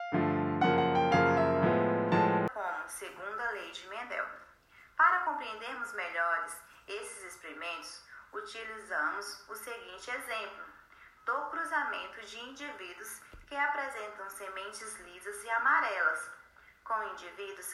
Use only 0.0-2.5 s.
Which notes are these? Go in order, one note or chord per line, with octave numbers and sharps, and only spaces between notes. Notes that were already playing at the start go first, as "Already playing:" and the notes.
Already playing: F5
G2 D3 F3 A3
F#2 C#3 F3 A#3 F#5
F#5
G5
F#2 C#3 F3 A#3 F5
E5
A2 F3 G#3 B3
A2 F3 G#3 B3 A5